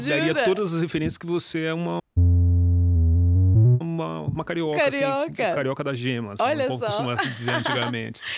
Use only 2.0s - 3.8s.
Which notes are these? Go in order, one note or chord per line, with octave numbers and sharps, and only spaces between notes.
F2
E2
F2
F#2
A2
B2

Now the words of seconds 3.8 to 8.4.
uma, uma carioca, assim, Carioca. carioca da gema, assim, Olha como só. costuma dizer antigamente.